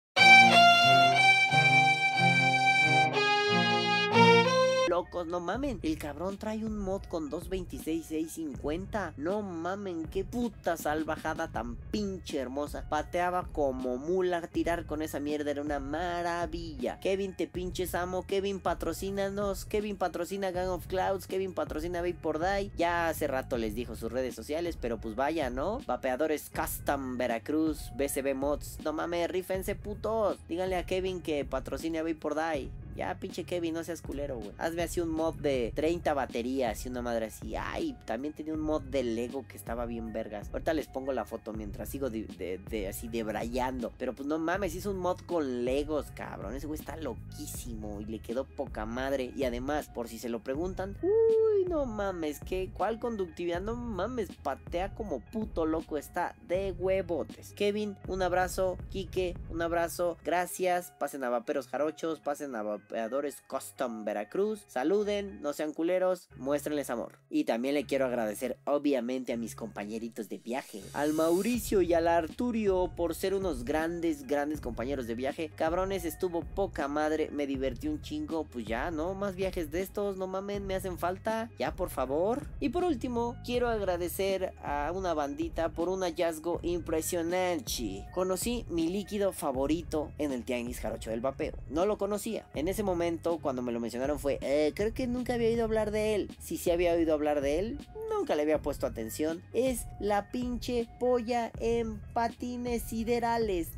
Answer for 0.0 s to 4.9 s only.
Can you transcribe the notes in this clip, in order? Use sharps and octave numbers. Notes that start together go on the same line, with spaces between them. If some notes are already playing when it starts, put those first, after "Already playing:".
A#2 F3 G5
F5
C3 F3
G5
C3 D#3 G5
C3 F3 G5
C3 D#3
G#4
A#2 F3
A#2 F3 A#4
C5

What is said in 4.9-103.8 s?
locos. No mamen, el cabrón trae un mod con 226-650. No mamen, qué puta salvajada tan pinche hermosa. Pateaba como mula tirar con esa mierda era una maravilla. Kevin, te pinches amo. Kevin, patrocínanos. Kevin patrocina Gang of Clouds. Kevin patrocina Vapor Die. Ya hace rato les dijo sus redes sociales, pero pues vaya, ¿no? Vapeadores Custom Veracruz, BCB Mods. No mames, rífense putos. Díganle a Kevin que patrocine a. Ya, pinche Kevin, no seas culero, güey. Hazme así un mod de 30 baterías y una madre así. Ay, también tenía un mod de Lego que estaba bien vergas. Ahorita les pongo la foto mientras sigo de, de, de así debrayando. Pero pues no mames, hizo un mod con Legos, cabrón. Ese güey está loquísimo y le quedó poca madre. Y además, por si se lo preguntan, uy, no mames, ¿qué? ¿Cuál conductividad? No mames, patea como puto loco. Está de huevotes. Kevin, un abrazo. Quique, un abrazo. Gracias. Pasen a Vaperos Jarochos, pasen a Vapeadores Custom Veracruz. Saluden, no sean culeros, muéstrenles amor. Y también le quiero agradecer, obviamente, a mis compañeritos de viaje, al Mauricio y al Arturio por ser unos grandes, grandes compañeros de viaje. Cabrones, estuvo poca madre, me divertí un chingo. Pues ya, ¿no? Más viajes de estos, no mamen, me hacen falta. Ya, por favor. Y por último, quiero agradecer a una bandita por un hallazgo impresionante. Conocí mi líquido favorito en el Tianguis Jarocho del Vapeo. No lo conocía. En ese momento, cuando me lo mencionaron, fue, eh, creo que nunca había oído hablar de él. Si sí había oído hablar de él, nunca le había puesto atención. Es la pinche polla en patines siderales.